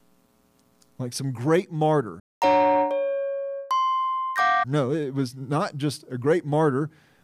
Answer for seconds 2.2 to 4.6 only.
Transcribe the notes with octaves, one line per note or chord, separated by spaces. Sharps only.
D4 C#5 F#5 A#5
C#5
C6
F5 F#5 D6 G6 A#6